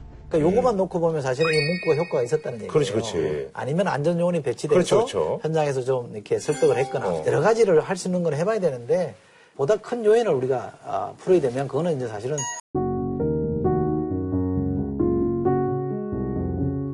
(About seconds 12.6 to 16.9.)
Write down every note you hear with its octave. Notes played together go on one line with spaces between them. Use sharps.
F#1 F#4
C#3
D#2 A#4
F1
D#2 F#4
D#3
F#2
F#2
C#2
C#2
F#1 F4
F#1
C#3 F#4
C#3
G#3
C2
F2
C#3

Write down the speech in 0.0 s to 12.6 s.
그러니까 요거만 놓고 보면 사실은 이 문구가 효과가 있었다는 얘기예요. 그렇지, 그렇지. 아니면 안전 요원이 배치돼서 그렇죠, 그렇죠. 현장에서 좀 이렇게 설득을 했거나 어. 여러 가지를 할 수 있는 건 해봐야 되는데 보다 큰 요인을 우리가 아, 풀어야 되면 그거는 이제 사실은